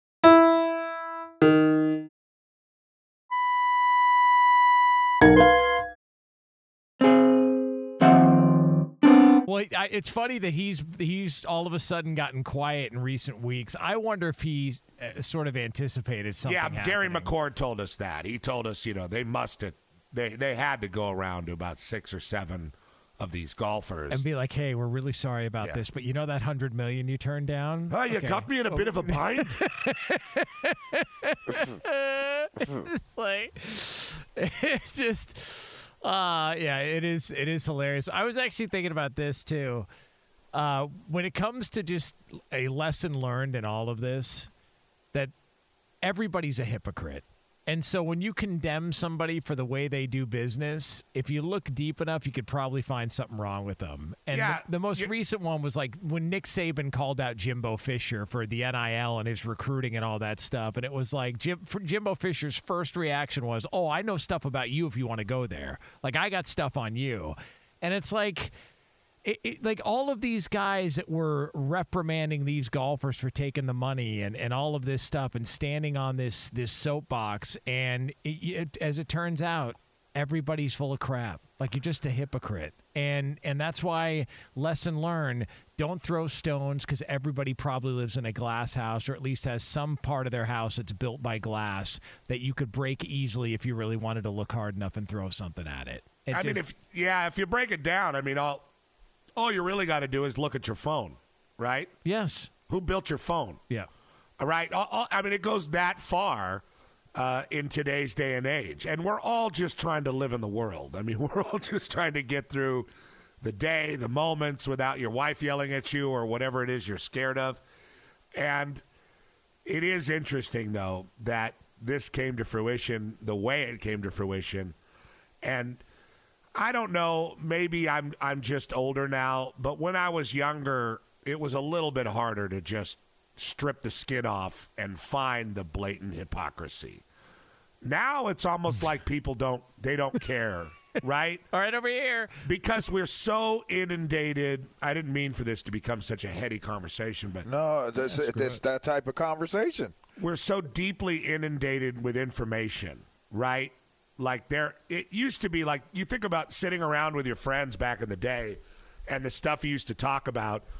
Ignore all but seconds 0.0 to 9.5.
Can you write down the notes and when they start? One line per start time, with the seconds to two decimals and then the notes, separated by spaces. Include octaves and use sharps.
0.24 E4
1.42 D#3
3.32 B5
5.21 B1 A#4 F#5 G#6
5.36 B4 F5 C6
7.01 C4 G#4
8.01 D#2 F3 C4 E5 F#5
9.03 B3 C4 D4